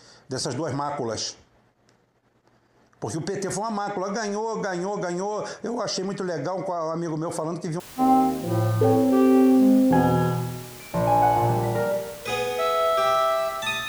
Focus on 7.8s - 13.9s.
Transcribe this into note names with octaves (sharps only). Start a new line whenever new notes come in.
D#2 C4
A2 F3
C4 A4 C#5 G5
G4
G#3
E2 B2 G#5
D7
A#1
G#5
F#5
A#2
G3
B6
A#4
B3 G#4 B4
E5
G4
A5 D#6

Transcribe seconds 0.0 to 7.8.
dessas duas máculas. Porque o PT foi uma mácula, ganhou, ganhou, ganhou. Eu achei muito legal um amigo meu falando que viu